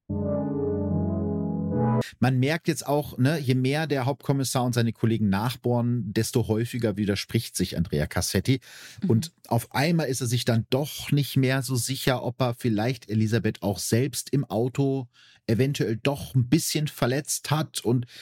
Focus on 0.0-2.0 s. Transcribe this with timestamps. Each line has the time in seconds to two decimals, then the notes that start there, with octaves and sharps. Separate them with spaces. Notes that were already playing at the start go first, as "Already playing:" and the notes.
0.09 F#2 D3 G#3 D4
0.90 F#2 E3 G#3
1.71 B2 A3 D4 G#4 B4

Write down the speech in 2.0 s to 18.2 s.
man merkt jetzt auch, ne, je mehr der Hauptkommissar und seine Kollegen nachbohren, desto häufiger widerspricht sich Andrea Cassetti. Mhm. Und auf einmal ist er sich dann doch nicht mehr so sicher, ob er vielleicht Elisabeth auch selbst im Auto eventuell doch ein bisschen verletzt hat und